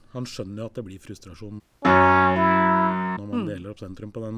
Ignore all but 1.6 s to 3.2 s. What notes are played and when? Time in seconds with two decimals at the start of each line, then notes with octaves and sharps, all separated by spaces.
1.84 F#2 F#3 C#4
2.36 E4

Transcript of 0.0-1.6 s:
han skjønner jo at det blir frustrasjon